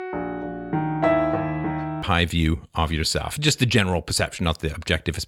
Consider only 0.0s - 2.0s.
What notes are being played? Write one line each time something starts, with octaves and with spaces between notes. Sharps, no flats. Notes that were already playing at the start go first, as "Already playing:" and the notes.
Already playing: F#4
A#1
A#1
D#3
D#2 E4 E5
D#2
D#3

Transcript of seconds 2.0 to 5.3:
high view of yourself, just the general perception, not the objectivist